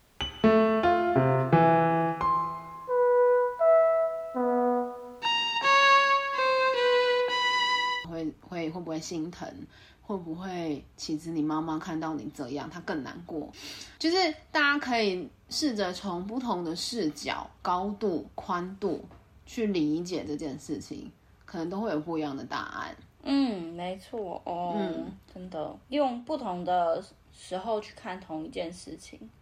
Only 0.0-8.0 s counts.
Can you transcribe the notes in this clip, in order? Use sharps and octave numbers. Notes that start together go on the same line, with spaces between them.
F#7
A3
F4
C3
E3
C6
B4
E5
B3
A#5
C#5
C5
B4
B5